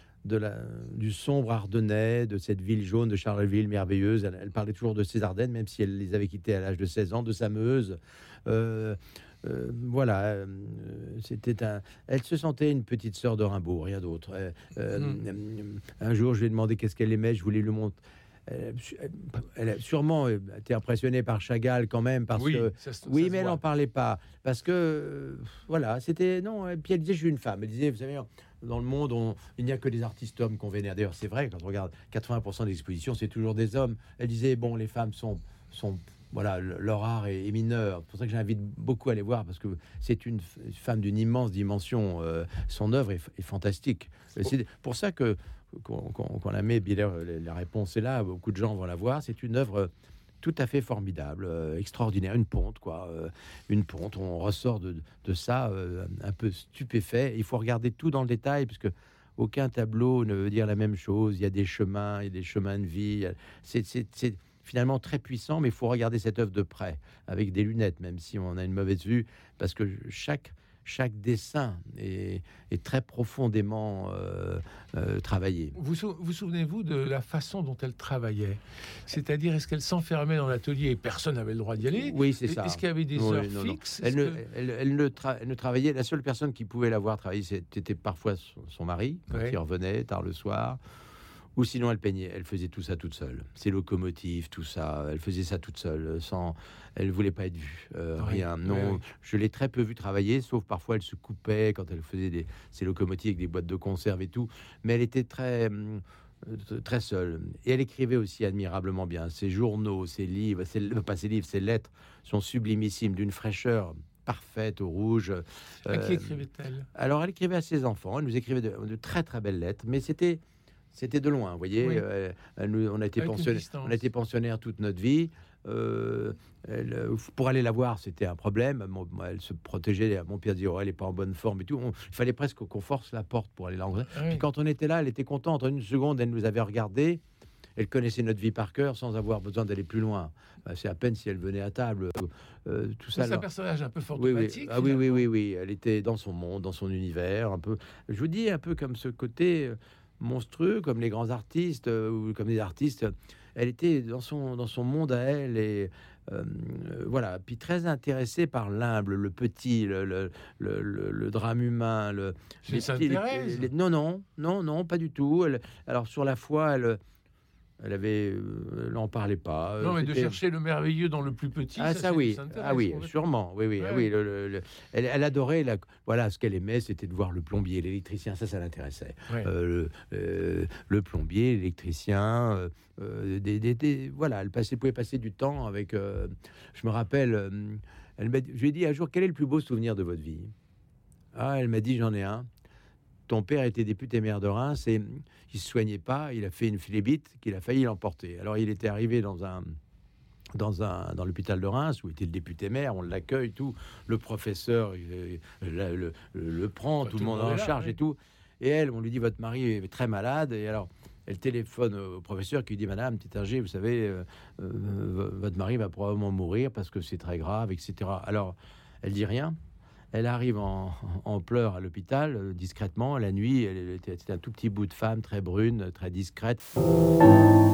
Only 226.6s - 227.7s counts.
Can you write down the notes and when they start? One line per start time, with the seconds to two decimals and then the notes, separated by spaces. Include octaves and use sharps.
226.76 D#1 E3
227.20 G#2 C4 D#4 E4 C#5 A5